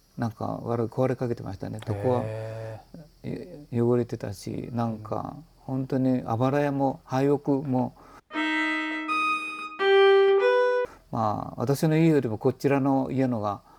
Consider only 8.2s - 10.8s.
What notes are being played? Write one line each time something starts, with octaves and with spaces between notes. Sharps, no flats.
D#4 E5
D#6
G4
B4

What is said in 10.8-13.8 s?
まあ私の家よりもこちらの家のが